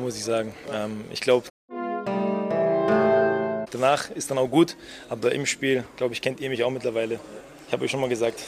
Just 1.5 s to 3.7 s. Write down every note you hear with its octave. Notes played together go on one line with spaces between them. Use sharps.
G#3 B3 F4
G3 A3 D#4
F#1 E3 G4 C5
A2 A3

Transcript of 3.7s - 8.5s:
danach ist dann auch gut. Aber im Spiel, glaube ich, kennt ihr mich auch mittlerweile. Ich habe euch schon mal gesagt,